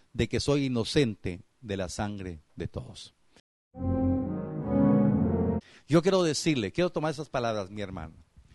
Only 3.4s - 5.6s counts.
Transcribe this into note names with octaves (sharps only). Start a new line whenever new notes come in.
F1 F#2 C4
D#3 F#3 G#3
D#2 B2 D3 G#3 B3 C#4
F2 G#2 C3 F#3 A3 A#3